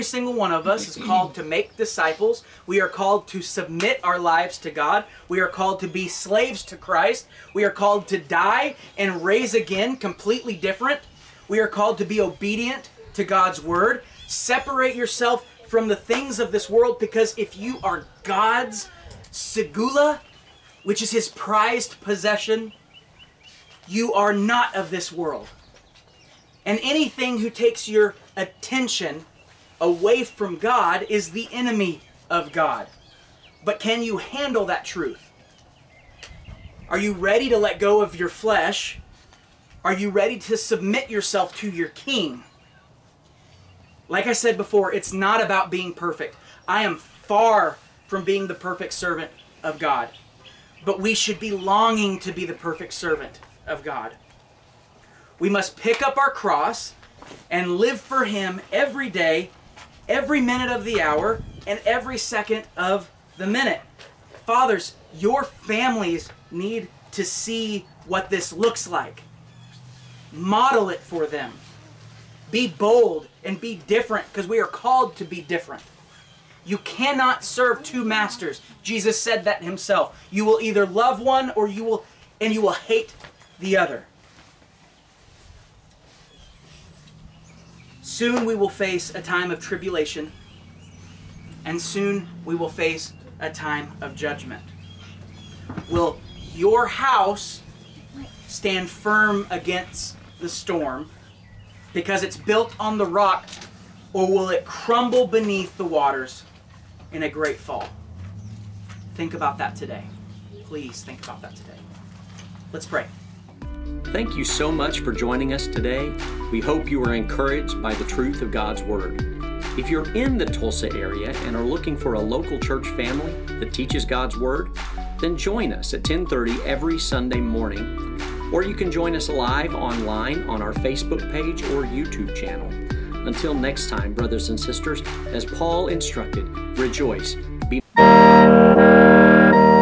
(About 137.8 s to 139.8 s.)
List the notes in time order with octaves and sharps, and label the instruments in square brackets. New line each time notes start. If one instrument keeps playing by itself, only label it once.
[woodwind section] D#2 D#3 G3 A#3 A#5
D#2 D#3 G3 A#3
D#2 D#3 G3 A#3 A#5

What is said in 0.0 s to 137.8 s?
single one of us is called to make disciples. We are called to submit our lives to God. We are called to be slaves to Christ. We are called to die and raise again, completely different. We are called to be obedient to God's word. Separate yourself from the things of this world because if you are God's segula, which is his prized possession, you are not of this world. And anything who takes your attention away from God is the enemy of God. But can you handle that truth? Are you ready to let go of your flesh? Are you ready to submit yourself to your king? Like I said before, it's not about being perfect. I am far from being the perfect servant of God. But we should be longing to be the perfect servant of God. We must pick up our cross and live for Him every day, every minute of the hour, and every second of the minute. Fathers, your families need to see what this looks like. Model it for them. Be bold and be different because we are called to be different. You cannot serve two masters. Jesus said that himself. You will either love one or you will and you will hate the other. Soon we will face a time of tribulation and soon we will face a time of judgment. Will your house stand firm against the storm because it's built on the rock, or will it crumble beneath the waters in a great fall? Think about that today. Please think about that today. Let's pray. Thank you so much for joining us today. We hope you are encouraged by the truth of God's Word. If you're in the Tulsa area and are looking for a local church family that teaches God's Word, then join us at 10:30 every Sunday morning, or you can join us live online on our Facebook page or YouTube channel. Until next time, brothers and sisters, as Paul instructed, rejoice, be